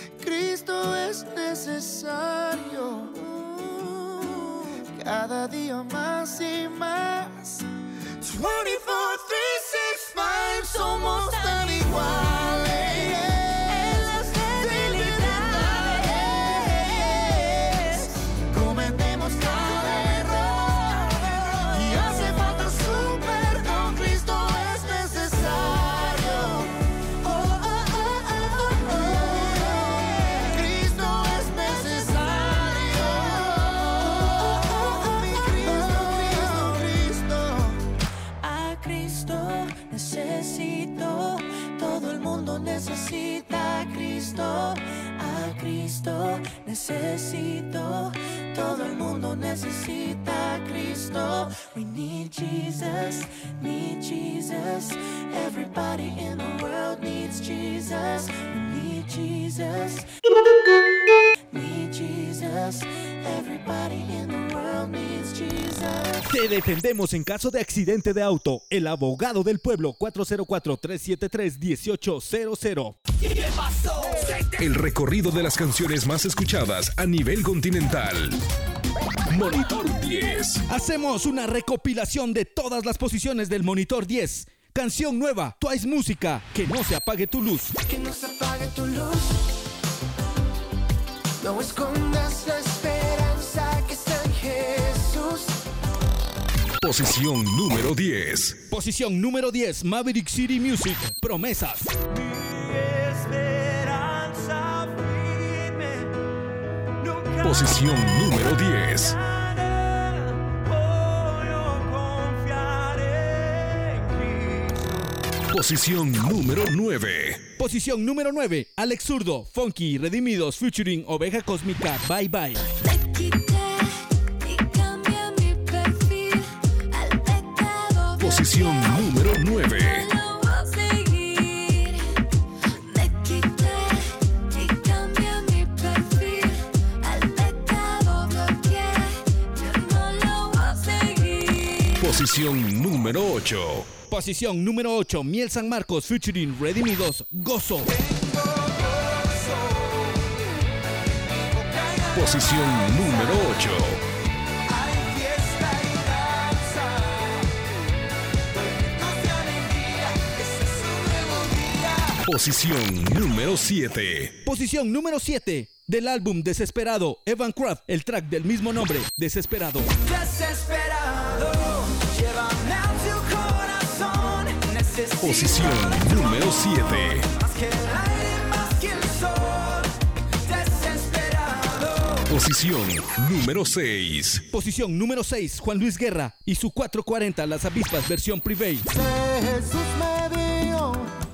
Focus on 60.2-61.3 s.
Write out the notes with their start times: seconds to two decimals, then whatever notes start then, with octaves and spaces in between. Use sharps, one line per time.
60.24 A#4 F#7
60.30 F#4
60.34 A4
60.44 A#4 A6
60.65 F#4 A6
60.86 C7
61.07 A4 D#7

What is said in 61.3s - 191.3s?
need Jesus. Everybody in the world needs Jesus. Te defendemos en caso de accidente de auto. El abogado del pueblo 404-373-1800. El recorrido de las canciones más escuchadas a nivel continental. Monitor 10. Hacemos una recopilación de todas las posiciones del Monitor 10. Canción nueva, Twice Música, que no se apague tu luz. Que no se apague tu luz. No escondas la esperanza que está en Jesús. Posición número 10. Posición número 10, Maverick City Music, Promesas. Esperanza firme. Nunca Posición número 10. puedo confiar en Cristo. Posición número 9. Posición número 9, Alex Zurdo, Funky, Redimidos, featuring Oveja Cósmica, Bye Bye. Y cambia mi perfil al pecado. Posición número 9. Posición número 8. Posición número 8, Miel San Marcos, featuring Redimidos, Gozo. Posición número 8. Hay fiesta y danza. Gritos de alegría. Ese es un nuevo día. Posición número 7. Posición número 7, del álbum Desesperado, Evan Craft, el track del mismo nombre, Desesperado. Desesperado, Posición número amor, 7. Más que el aire, más que el sol. Desesperado. Posición número 6. Posición número 6, Juan Luis Guerra y su 440 Las Avispas versión Privé. Jesús me dijo